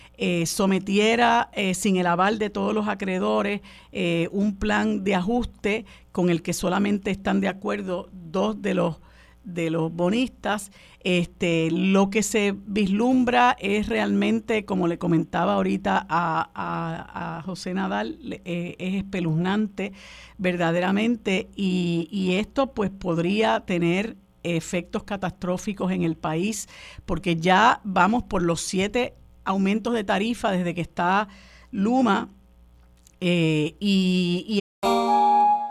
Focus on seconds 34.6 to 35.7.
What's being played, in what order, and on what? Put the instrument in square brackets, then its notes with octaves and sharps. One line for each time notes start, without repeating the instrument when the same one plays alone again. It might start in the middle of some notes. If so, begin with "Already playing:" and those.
[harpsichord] G3 A#3
[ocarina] G#5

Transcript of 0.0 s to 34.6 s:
eh, sometiera eh, sin el aval de todos los acreedores eh, un plan de ajuste con el que solamente están de acuerdo dos de los de los bonistas, este, lo que se vislumbra es realmente, como le comentaba ahorita a, José Nadal, es espeluznante verdaderamente y, y esto pues podría tener efectos catastróficos en el país porque ya vamos por los siete aumentos de tarifa desde que está Luma. Eh, y,